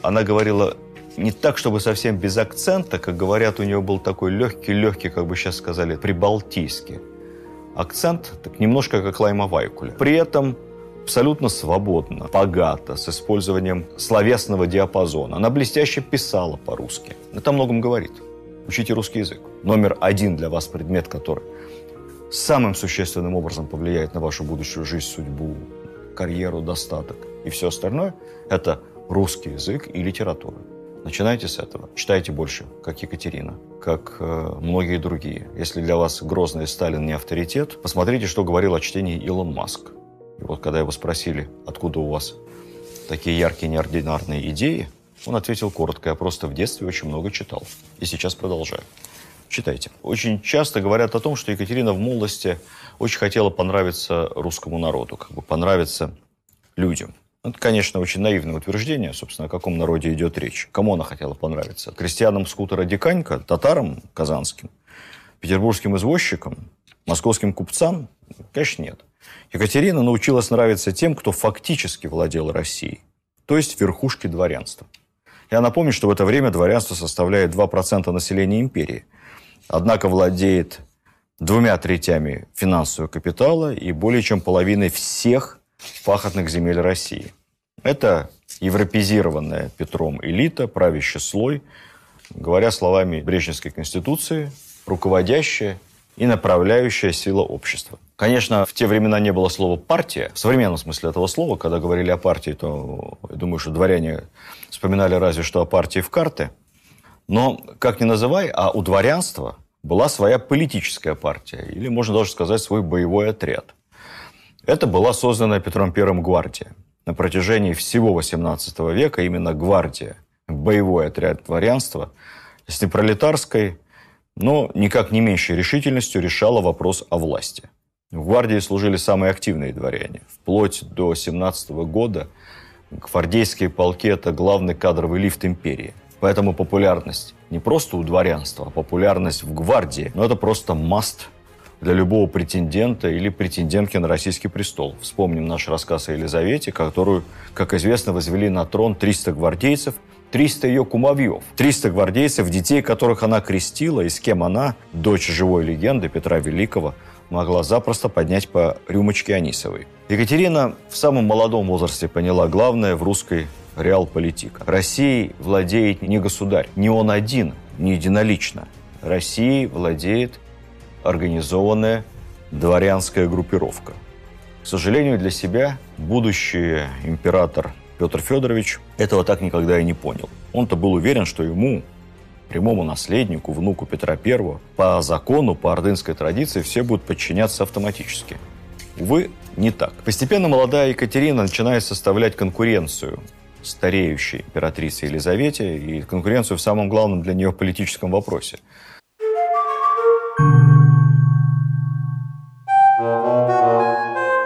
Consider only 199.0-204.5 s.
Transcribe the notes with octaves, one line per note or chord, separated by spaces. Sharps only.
A4
F5
D6
C#6
D6
A#4
B2 D3 C#6 G6
G5
A#2
B2
F#4
A#2
G#5
C5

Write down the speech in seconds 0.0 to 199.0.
Она говорила не так, чтобы совсем без акцента, как говорят, у нее был такой легкий-легкий, как бы сейчас сказали, прибалтийский. Акцент так немножко как Лайма Вайкуля. При этом абсолютно свободно, богато, с использованием словесного диапазона. Она блестяще писала по-русски. Это о многом говорит. Учите русский язык. Номер один для вас предмет, который самым существенным образом повлияет на вашу будущую жизнь, судьбу, карьеру, достаток и все остальное, это русский язык и литература. Начинайте с этого. Читайте больше, как Екатерина, как э, многие другие. Если для вас Грозный Сталин не авторитет, посмотрите, что говорил о чтении Илон Маск. И вот когда его спросили, откуда у вас такие яркие, неординарные идеи, он ответил коротко, я просто в детстве очень много читал. И сейчас продолжаю. Читайте. Очень часто говорят о том, что Екатерина в молодости очень хотела понравиться русскому народу, как бы понравиться людям. Это, конечно, очень наивное утверждение, собственно, о каком народе идет речь. Кому она хотела понравиться? Крестьянам скутера Диканька, татарам казанским, петербургским извозчикам, московским купцам? Конечно, нет. Екатерина научилась нравиться тем, кто фактически владел Россией, то есть верхушки дворянства. Я напомню, что в это время дворянство составляет 2% населения империи, однако владеет двумя третями финансового капитала и более чем половиной всех пахотных земель России. Это европезированная Петром элита, правящий слой, говоря словами Брежневской конституции, руководящая и направляющая сила общества. Конечно, в те времена не было слова «партия». В современном смысле этого слова, когда говорили о партии, то, я думаю, что дворяне вспоминали разве что о партии в карты. Но, как ни называй, а у дворянства была своя политическая партия, или, можно даже сказать, свой боевой отряд– это была создана Петром I гвардия. На протяжении всего XVIII века именно гвардия, боевой отряд дворянства, с непролетарской, но никак не меньшей решительностью решала вопрос о власти. В гвардии служили самые активные дворяне. Вплоть до 17 года гвардейские полки– это главный кадровый лифт империи. Поэтому популярность не просто у дворянства, а популярность в гвардии, но это просто маст для любого претендента или претендентки на российский престол. Вспомним наш рассказ о Елизавете, которую, как известно, возвели на трон 300 гвардейцев, 300 ее кумовьев, 300 гвардейцев, детей, которых она крестила, и с кем она, дочь живой легенды Петра Великого, могла запросто поднять по рюмочке Анисовой. Екатерина в самом молодом возрасте поняла главное в русской реал-политика. Россией владеет не государь, не он один, не единолично. Россией владеет организованная дворянская группировка. К сожалению для себя, будущий император Петр Федорович этого так никогда и не понял. Он-то был уверен, что ему, прямому наследнику, внуку Петра I, по закону, по ордынской традиции, все будут подчиняться автоматически. Увы, не так. Постепенно молодая Екатерина начинает составлять конкуренцию стареющей императрице Елизавете и конкуренцию в самом главном для нее политическом вопросе.